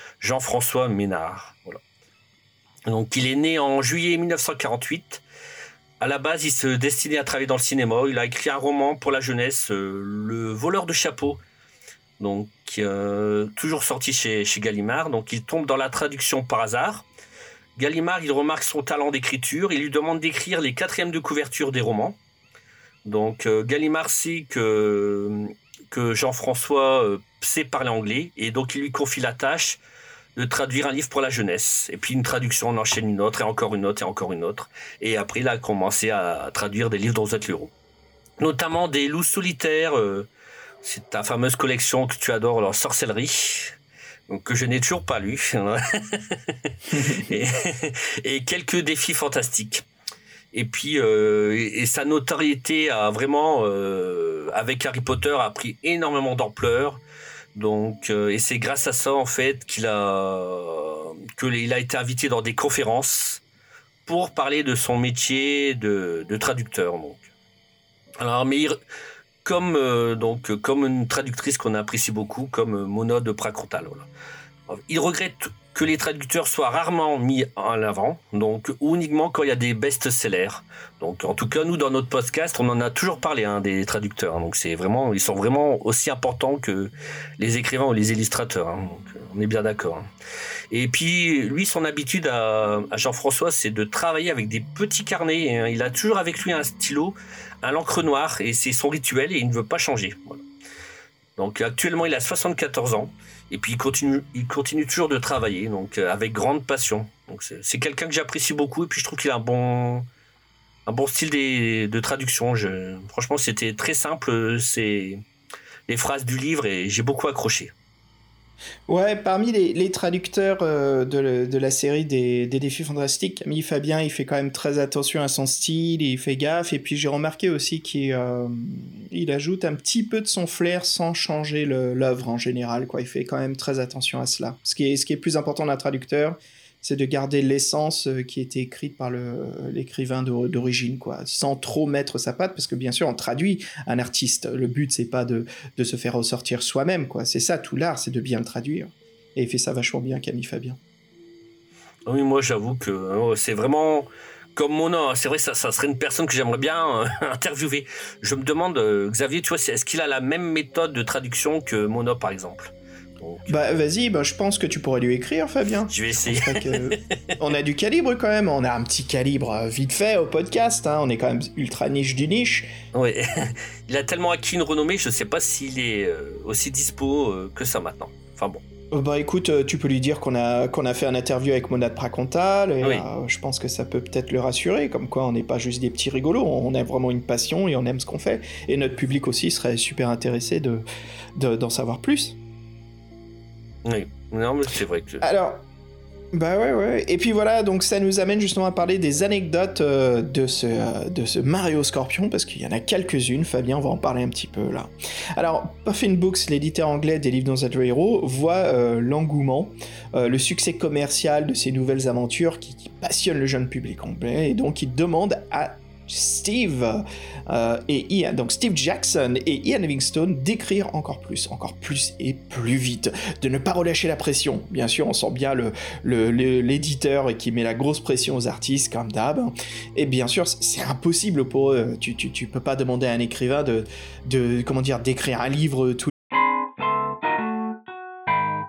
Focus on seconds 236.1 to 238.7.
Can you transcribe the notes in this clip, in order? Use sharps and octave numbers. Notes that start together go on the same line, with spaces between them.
C4 D4 G#4 B5 C6
C#2 B3 A4 E5 C6
D#4 F4 F#4 A#4 D#5
A3 F#4
F#4
G#2 D#3 G#3 F5 G5 B5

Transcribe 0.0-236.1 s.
Jean-François Ménard. Voilà. Donc, il est né en juillet 1948. À la base, il se destinait à travailler dans le cinéma. Il a écrit un roman pour la jeunesse, euh, Le voleur de chapeau. Donc, toujours sorti chez, chez Gallimard. Donc, il tombe dans la traduction par hasard. Gallimard, il remarque son talent d'écriture, il lui demande d'écrire les quatrièmes de couverture des romans. Donc euh, Gallimard sait que, Jean-François euh, sait parler anglais et donc il lui confie la tâche de traduire un livre pour la jeunesse. Et puis une traduction, on enchaîne une autre et encore une autre et encore une autre. Et après, il a commencé à traduire des livres dont vous êtes Notamment des loups solitaires. Euh, c'est ta fameuse collection que tu adores, la sorcellerie que je n'ai toujours pas lu, et, quelques défis fantastiques. Et puis, euh, et, sa notoriété a vraiment, euh, avec Harry Potter, a pris énormément d'ampleur. Donc, euh, et c'est grâce à ça en fait qu'il a, que a été invité dans des conférences pour parler de son métier de, de traducteur. Donc, alors, mais il, comme euh, donc comme une traductrice qu'on apprécie beaucoup, comme euh, Mona de Pracontal. Il regrette que les traducteurs soient rarement mis en avant, donc uniquement quand il y a des best-sellers. Donc en tout cas, nous dans notre podcast, on en a toujours parlé hein, des traducteurs. Donc c'est vraiment, ils sont vraiment aussi importants que les écrivains ou les illustrateurs. Hein. on est bien d'accord. Hein. Et puis lui, son habitude à, Jean-François, c'est de travailler avec des petits carnets. Il a toujours avec lui un stylo, un encre noire, et c'est son rituel et il ne veut pas changer. Donc actuellement, il a 74 ans et puis il continue, il continue toujours de travailler, donc euh, avec grande passion. Donc c'est quelqu'un que j'apprécie beaucoup et puis je trouve qu'il a un bon, un bon style de traduction. Franchement, c'était très simple, c'est les phrases du livre et j'ai beaucoup accroché. Ouais, parmi les, traducteurs euh, de, la série des, défis fantastiques, Camille Fabien, il fait quand même très attention à son style, il fait gaffe. Et puis j'ai remarqué aussi qu'il euh, ajoute un petit peu de son flair sans changer l'œuvre en général. Quoi. Il fait quand même très attention à cela. Ce qui est, ce qui est plus important d'un traducteur, c'est de garder l'essence euh, qui était écrite par l'écrivain d'origine, quoi, sans trop mettre sa patte, parce que bien sûr, on traduit un artiste. Le but, c'est pas de, se faire ressortir soi-même, quoi. C'est ça, tout l'art, c'est de bien le traduire. Et il fait ça vachement bien, Camille Fabien. Oui, moi, j'avoue que euh, c'est vraiment comme mon nom. C'est vrai, ça, serait une personne que j'aimerais bien euh, interviewer. Je me demande, Xavier, tu vois, est-ce qu'il a la même méthode de traduction que Mono, par exemple? Bah vas-y, bah, je pense que tu pourrais lui écrire, Fabien. Je vais essayer. on a du calibre quand même, on a un petit calibre euh, vite fait au podcast, hein. on est quand même ultra niche du niche. Oui, il a tellement acquis une renommée, je sais pas s'il est euh, aussi dispo euh, que ça maintenant. Enfin bon. Bah écoute, tu peux lui dire qu'on a, qu'on a fait un interview avec Monade Pracontal, et je pense que ça peut peut-être le rassurer, comme quoi on n'est pas juste des petits rigolos, on a vraiment une passion et on aime ce qu'on fait, et notre public aussi serait super intéressé de, d'en savoir plus. Oui, non, mais c'est vrai que. Alors. Bah ouais, ouais. Et puis voilà, donc ça nous amène justement à parler des anecdotes euh, de, ce, euh, de ce Mario Scorpion, parce qu'il y en a quelques-unes. Fabien, on va en parler un petit peu là. Alors, Puffin Books, l'éditeur anglais des livres dans The Hero, voit euh, l'engouement, le succès commercial de ces nouvelles aventures qui, qui passionnent le jeune public anglais, et donc il demande à Steve euh, et Ian, donc Steve Jackson et Ian Livingstone d'écrire encore plus, encore plus et plus vite, de ne pas relâcher la pression. Bien sûr, on sent bien le, l'éditeur qui met la grosse pression aux artistes comme d'hab. Et bien sûr, c'est impossible pour eux. Tu, tu, peux pas demander à un écrivain de, comment dire, d'écrire un livre tous